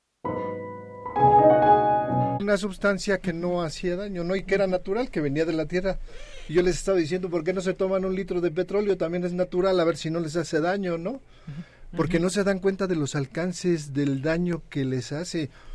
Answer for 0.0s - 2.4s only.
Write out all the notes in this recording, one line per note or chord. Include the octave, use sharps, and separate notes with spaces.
G#2 F#3 B3 B4 B5
B5
C#2 B2 B3 G#4 G#5
G#4 G#5
D#4 D#5
F#4 F#5
G#4 G#5
B2 F#3 C#4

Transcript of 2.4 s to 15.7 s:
Una sustancia que no hacía daño, ¿no? Y que era natural, que venía de la tierra. Y yo les estaba diciendo, ¿por qué no se toman un litro de petróleo? También es natural, a ver si no les hace daño, ¿no? Porque no se dan cuenta de los alcances del daño que les hace.